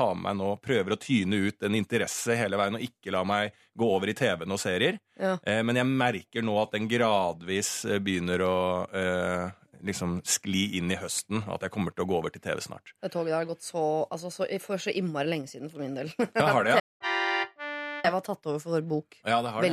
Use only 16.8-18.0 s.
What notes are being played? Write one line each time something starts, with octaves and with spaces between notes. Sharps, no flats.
F4 G4 D5 G5 A#5 B5
D4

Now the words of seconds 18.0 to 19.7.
TV har tatt over for bok. Ja, det har det.